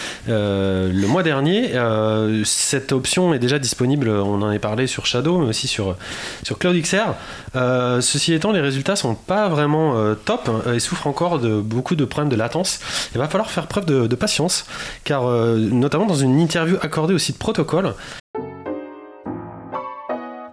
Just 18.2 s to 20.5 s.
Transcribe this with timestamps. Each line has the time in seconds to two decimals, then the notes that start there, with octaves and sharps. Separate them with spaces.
18.35 F#2 C#3 F#4 A4
18.66 D4 D#4 F#4 G#4 C5
19.26 A1 F2 F3 D#4
19.72 C5 D5 A5 B5 C#6
20.09 B3 E4 C#5 D#5 F#5 G#5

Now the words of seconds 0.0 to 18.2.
euh, le mois dernier. Euh, cette option est déjà disponible, on en a parlé sur Shadow, mais aussi sur, sur Cloud. Euh, ceci étant, les résultats sont pas vraiment euh, top et souffrent encore de beaucoup de problèmes de latence. Il va falloir faire preuve de, patience, car euh, notamment dans une interview accordée au site Protocol,